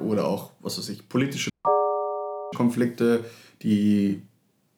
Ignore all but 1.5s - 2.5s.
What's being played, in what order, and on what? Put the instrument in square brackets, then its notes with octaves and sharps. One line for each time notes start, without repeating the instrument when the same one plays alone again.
[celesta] G#4 D5 F#5 A#5 D6